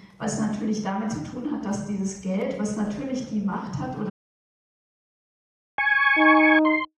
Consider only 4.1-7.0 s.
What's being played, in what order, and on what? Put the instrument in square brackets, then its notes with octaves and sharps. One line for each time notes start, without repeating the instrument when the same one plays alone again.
[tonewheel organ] G#5 C#6
[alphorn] D#4
[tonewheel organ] C6